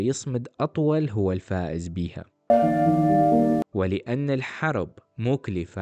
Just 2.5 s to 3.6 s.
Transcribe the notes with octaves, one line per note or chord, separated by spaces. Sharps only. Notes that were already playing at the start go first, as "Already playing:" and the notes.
Already playing: A#3 D5 F5
D#3
D#3
G3
A#3